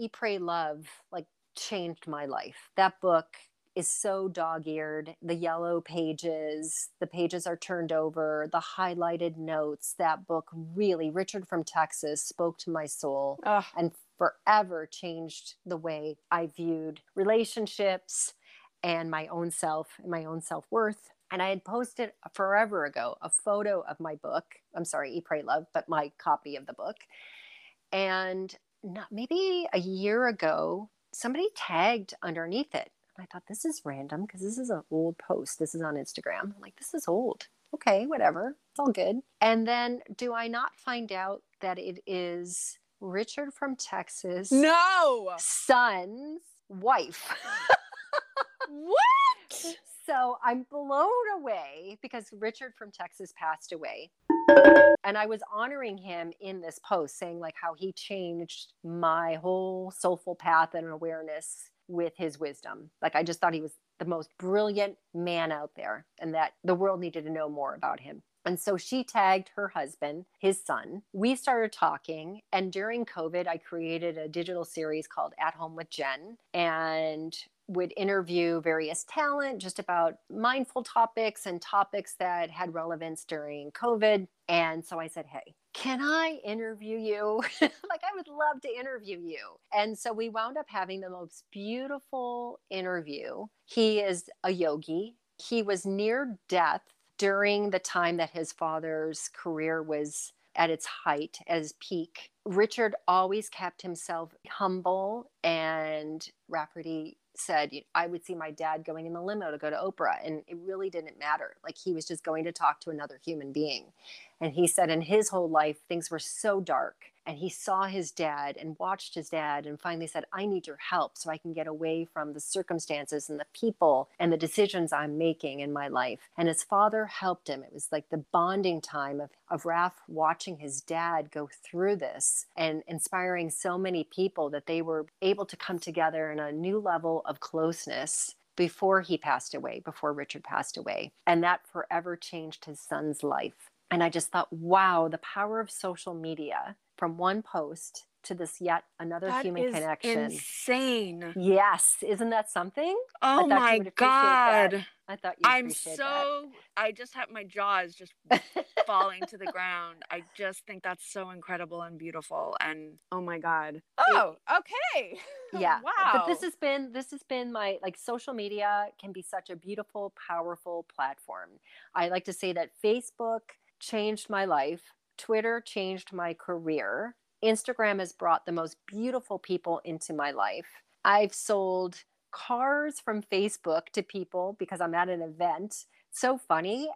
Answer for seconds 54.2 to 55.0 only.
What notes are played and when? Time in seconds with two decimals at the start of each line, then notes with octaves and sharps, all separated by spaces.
54.30 E4
54.48 E4 D5
54.57 C#5
54.65 D5
54.67 E4
54.76 D5